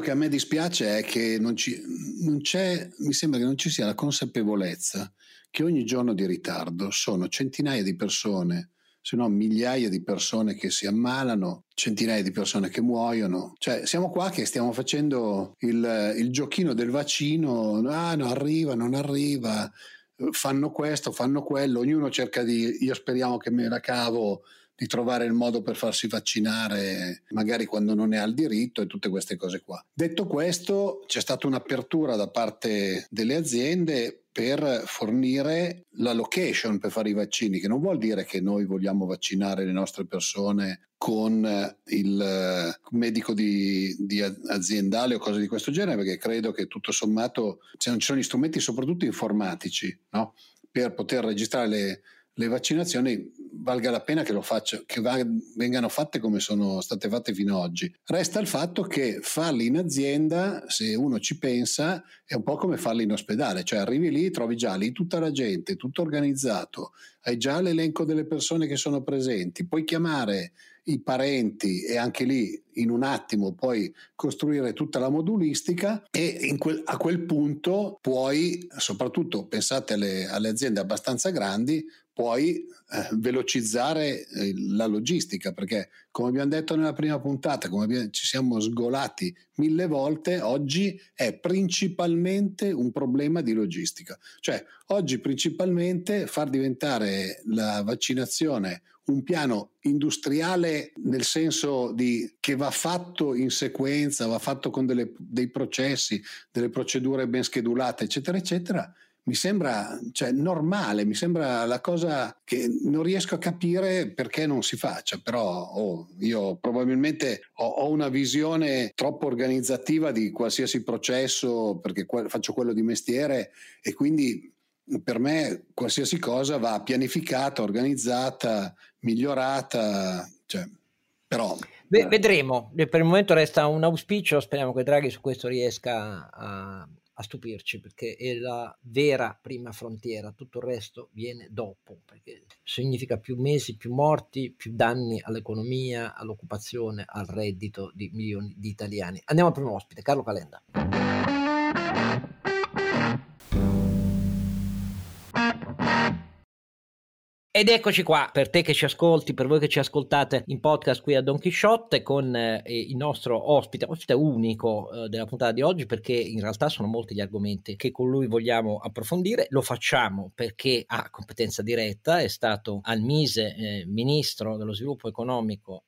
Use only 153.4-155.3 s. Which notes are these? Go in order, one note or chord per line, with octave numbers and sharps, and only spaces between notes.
F#1 E2 G2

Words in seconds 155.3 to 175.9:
Ed eccoci qua, per te che ci ascolti, per voi che ci ascoltate in podcast qui a Don Chisciotte con eh, il nostro ospite, ospite unico eh, della puntata di oggi perché in realtà sono molti gli argomenti che con lui vogliamo approfondire. Lo facciamo perché ha competenza diretta, è stato al Mise eh, ministro dello sviluppo economico,